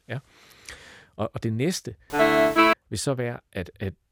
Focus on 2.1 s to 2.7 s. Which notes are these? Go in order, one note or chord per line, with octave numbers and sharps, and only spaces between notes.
D3 A3 E4
A3 E4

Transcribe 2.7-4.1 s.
vil så være, at, at